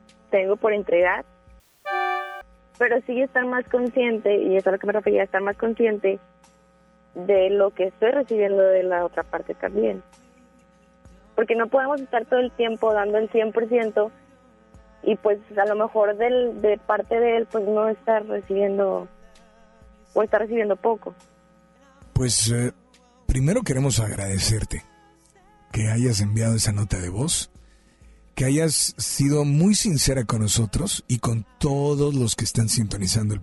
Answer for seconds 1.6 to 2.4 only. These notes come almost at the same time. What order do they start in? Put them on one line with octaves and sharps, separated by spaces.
D5 G5 F#4